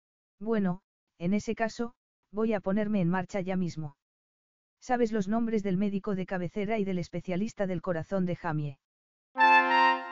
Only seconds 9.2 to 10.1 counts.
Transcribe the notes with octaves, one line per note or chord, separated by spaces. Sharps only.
C4 F4 A5
A#5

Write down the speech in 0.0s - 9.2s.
Bueno, en ese caso, voy a ponerme en marcha ya mismo. ¿Sabes los nombres del médico de cabecera y del especialista del corazón de Jamie?